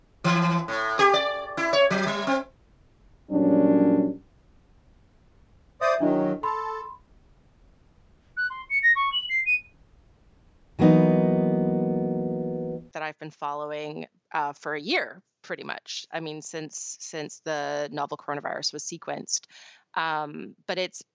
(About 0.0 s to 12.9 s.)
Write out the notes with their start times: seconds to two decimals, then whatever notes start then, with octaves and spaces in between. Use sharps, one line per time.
0.24 E3
0.68 A2
0.99 G4
1.14 D5
1.57 E4
1.73 C#5
1.90 F#3
2.07 G3
2.27 C4
3.30 F2 A#2 F#3 G3 C#4 D4
5.81 C5 D5 E5 D#6
6.00 D#3 F#3 D4 E4 D#5
6.43 A4 B5 C6
8.37 F#6
8.50 C6
8.69 C#7
8.83 A#6
8.95 C#6
9.12 F#7
9.29 C7
9.46 D#7
10.79 E3 F#3 A#3 B3 D#4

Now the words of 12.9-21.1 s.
that I've been following uh, for a year, pretty much. I mean, since since the novel coronavirus was sequenced. Um, but it's